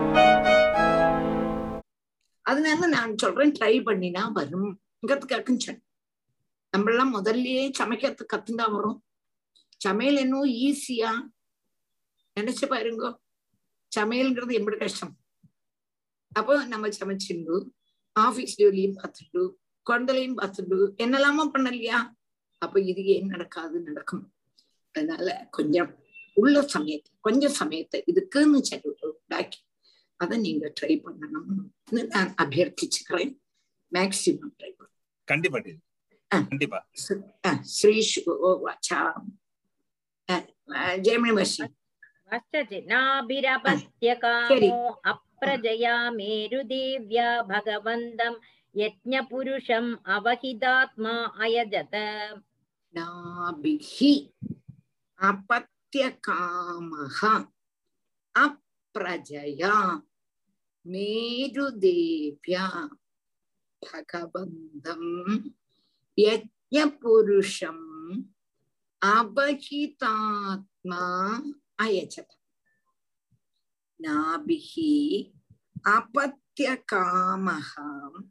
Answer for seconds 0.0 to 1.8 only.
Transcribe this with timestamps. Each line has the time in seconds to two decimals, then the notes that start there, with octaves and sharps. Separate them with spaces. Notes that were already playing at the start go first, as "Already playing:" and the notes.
Already playing: D#3 A3 C#4
0.15 D#5 F#5
0.44 D#5 F#5
0.74 E3 A3 C4 E5 G#5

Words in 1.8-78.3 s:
அதனால நான் சொல்றேன் ட்ரை பண்ணினா வரும் கத்துக்காக்குன்னு சொன்னேன். நம்மளாம் முதல்லயே சமைக்கிறதுக்கு கத்துந்தா வரும். சமையல் என்னவோ ஈஸியா நினைச்சு பாருங்க. சமையல்ங்கிறது எப்படி கஷ்டம். அப்போ நம்ம சமைச்சிருந்து ஆபீஸ் ஜோலியும் பார்த்துட்டு குழந்தைலையும் பார்த்துட்டு என்னெல்லாமோ பண்ணலையா? அப்ப இது ஏன் நடக்காது நடக்கும். அதனால கொஞ்சம் உள்ள சமயத்தை கொஞ்சம் சமயத்தை இதுக்குன்னு சரி உண்டாக்கி அதை நீங்க ட்ரை பண்ணணும்னு நான் அபியர்த்திச்சுக்கிறேன். மேக்சிமம் ட்ரை பண்ண. கண்டிப்பா கண்டிப்பா. ஸ்ரீ ஜெயமணி வசி नाभिरपत्यकामो अप्रजया मेरुदेव्या यज्ञपुरुषम् अवहितात्मा अयजत नाभिः अपत्यकामः अप्रजया मेरुदेव्या यज्ञपुरुषम् अवहितात्मा अयजत नाभिः अपत्यकामः